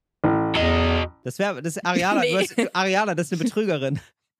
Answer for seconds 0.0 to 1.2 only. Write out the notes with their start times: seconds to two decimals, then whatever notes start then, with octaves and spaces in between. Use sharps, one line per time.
0.24 A1
0.55 E2 F#3 D#5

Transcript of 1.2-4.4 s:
Das wäre, das Ariana, Nee. du hast, Ariana, das ist eine Betrügerin.